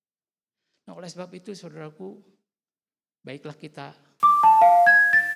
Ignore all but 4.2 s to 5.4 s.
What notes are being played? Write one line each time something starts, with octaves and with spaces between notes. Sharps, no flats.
D6
A5
F5
G#6
A6